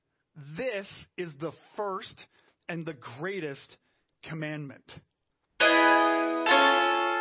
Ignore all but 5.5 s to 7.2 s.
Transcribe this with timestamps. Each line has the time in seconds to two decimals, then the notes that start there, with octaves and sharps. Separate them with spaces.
5.60 B3 E4 G#4 D#5
6.46 C#4 F4 A4